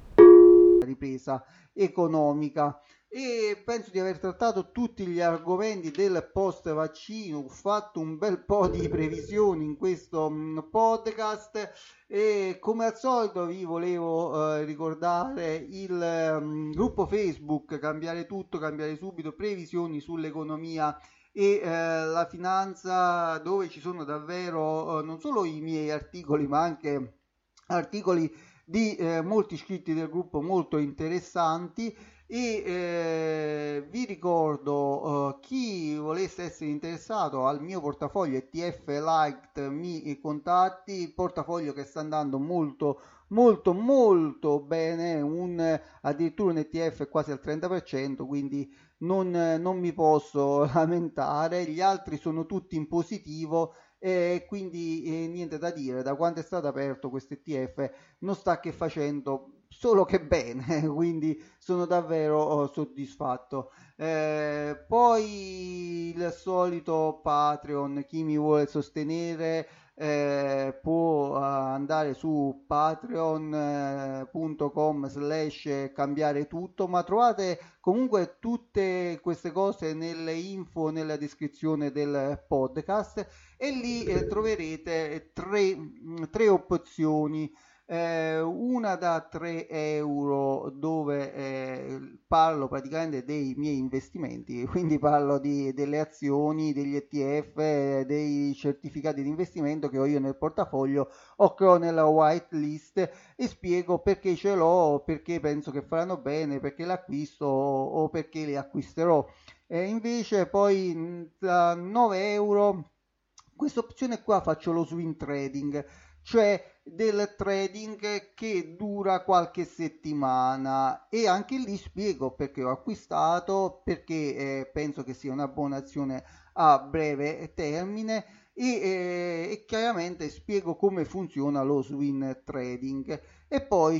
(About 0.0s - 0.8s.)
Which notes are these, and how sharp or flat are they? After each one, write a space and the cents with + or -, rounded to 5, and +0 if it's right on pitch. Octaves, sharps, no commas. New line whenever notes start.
F4 +5 G#4 +0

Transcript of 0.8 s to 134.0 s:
ripresa economica e penso di aver trattato tutti gli argomenti del post vaccino ho fatto un bel po' di previsioni in questo mm, podcast e come al solito vi volevo eh, ricordare il um, gruppo facebook cambiare tutto cambiare subito previsioni sull'economia e eh, la finanza dove ci sono davvero eh, non solo i miei articoli ma anche articoli di eh, molti iscritti del gruppo molto interessanti e eh, vi ricordo uh, chi volesse essere interessato al mio portafoglio ETF Liked mi contatti portafoglio che sta andando molto molto molto bene un addirittura un ETF quasi al 30% quindi non, non mi posso lamentare. Gli altri sono tutti in positivo e quindi eh, niente da dire da quando è stato aperto questo ETF non sta che facendo solo che bene, quindi sono davvero oh, soddisfatto. Eh, poi il solito Patreon, chi mi vuole sostenere eh, può uh, andare su patreon.com slash cambiare tutto ma trovate comunque tutte queste cose nelle info nella descrizione del podcast e lì eh, troverete tre, tre opzioni eh, una da 3 euro dove eh, parlo praticamente dei miei investimenti, quindi parlo di, delle azioni, degli ETF, dei certificati di investimento che ho io nel portafoglio o che ho nella white list e spiego perché ce l'ho, perché penso che faranno bene, perché l'acquisto o perché li acquisterò. E invece poi da 9 euro questa opzione qua faccio lo swing trading cioè del trading che dura qualche settimana. E anche lì spiego perché ho acquistato perché eh, penso che sia una buona azione a breve termine. E, eh, e chiaramente spiego come funziona lo swing trading e poi